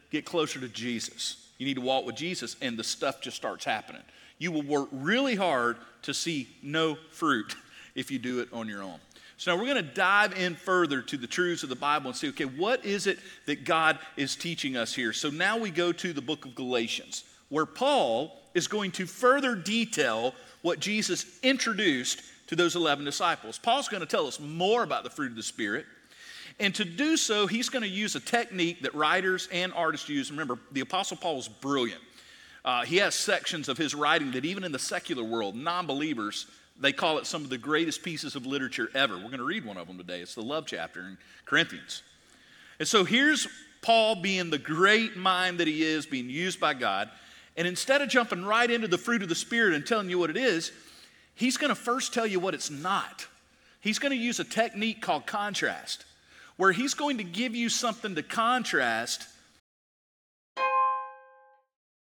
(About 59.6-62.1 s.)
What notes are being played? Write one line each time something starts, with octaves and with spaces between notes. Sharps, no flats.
C5 G#5 C6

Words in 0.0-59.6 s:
get closer to Jesus. You need to walk with Jesus, and the stuff just starts happening. You will work really hard to see no fruit if you do it on your own. So now we're going to dive in further to the truths of the Bible and see, okay, what is it that God is teaching us here? So now we go to the book of Galatians, where Paul is going to further detail what Jesus introduced to those 11 disciples. Paul's going to tell us more about the fruit of the Spirit. And to do so, he's going to use a technique that writers and artists use. Remember, the Apostle Paul is brilliant. Uh, he has sections of his writing that even in the secular world, non believers they call it some of the greatest pieces of literature ever. We're going to read one of them today. It's the love chapter in Corinthians. And so here's Paul being the great mind that he is, being used by God. And instead of jumping right into the fruit of the Spirit and telling you what it is, he's going to first tell you what it's not. He's going to use a technique called contrast, where he's going to give you something to contrast